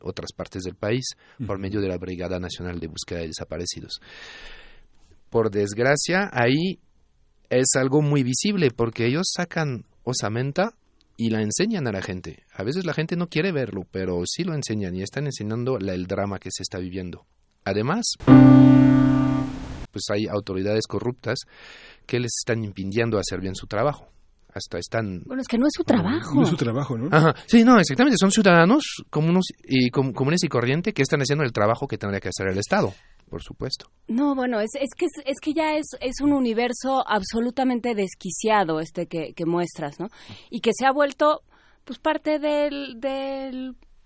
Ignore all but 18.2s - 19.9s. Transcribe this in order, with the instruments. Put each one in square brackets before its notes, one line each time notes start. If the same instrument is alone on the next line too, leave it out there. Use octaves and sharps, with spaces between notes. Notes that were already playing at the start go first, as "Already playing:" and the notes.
[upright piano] C3 D4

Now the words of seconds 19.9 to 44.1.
pues hay autoridades corruptas que les están impidiendo hacer bien su trabajo. Hasta están... Bueno, es que no es su trabajo. No es su trabajo, ¿no? Sí, no, exactamente. Son ciudadanos comunes y, comunes y corriente que están haciendo el trabajo que tendría que hacer el Estado por supuesto. No, bueno, es, es que es, que ya es, es un universo absolutamente desquiciado este que, que muestras, ¿no? Y que se ha vuelto pues parte del, del,